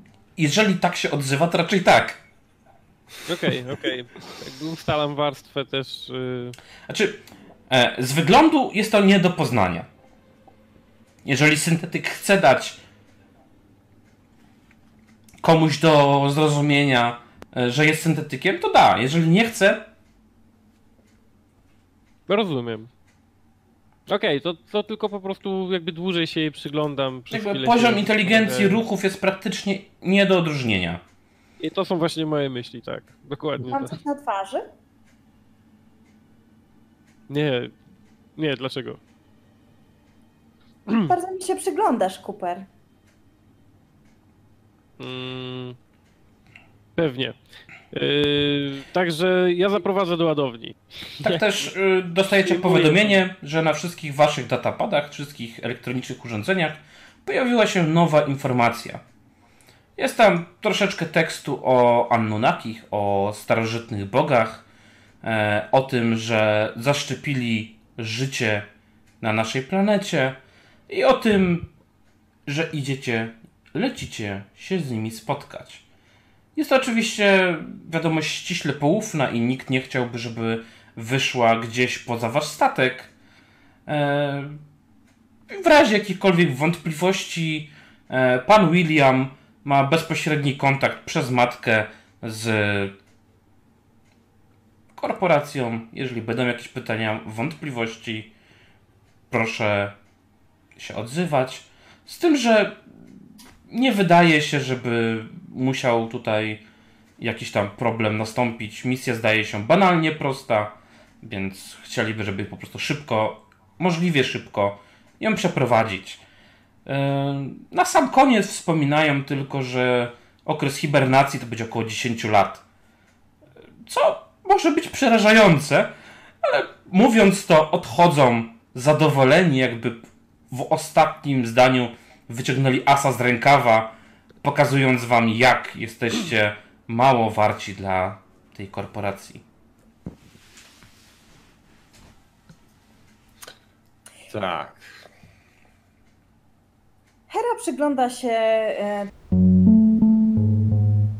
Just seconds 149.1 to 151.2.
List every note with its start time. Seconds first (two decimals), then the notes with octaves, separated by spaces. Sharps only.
149.32 F#2
149.67 A3
150.02 A3
150.37 G#2
150.71 G#2